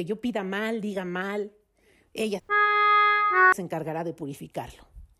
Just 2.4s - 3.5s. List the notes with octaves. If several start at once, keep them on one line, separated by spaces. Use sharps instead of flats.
G#4
F#4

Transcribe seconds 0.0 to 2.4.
yo pida mal, diga mal, ella